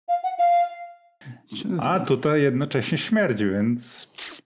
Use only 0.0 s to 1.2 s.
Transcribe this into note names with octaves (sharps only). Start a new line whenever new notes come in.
F5
F#5
F5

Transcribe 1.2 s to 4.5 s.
A tutaj jednocześnie śmierdzi, więc